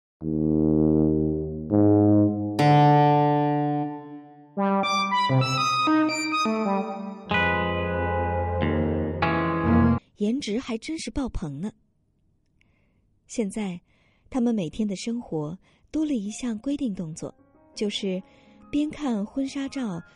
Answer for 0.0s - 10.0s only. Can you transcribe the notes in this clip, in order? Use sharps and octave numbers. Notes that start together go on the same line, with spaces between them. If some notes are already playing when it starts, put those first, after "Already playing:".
D#2
G#2
D3
G3
D6
B5
C3
E6
D#6
D#4
D7
D#6
A3
G3
F2 G#3 B4
D#2
E3 G#3 C#4
F1 A#3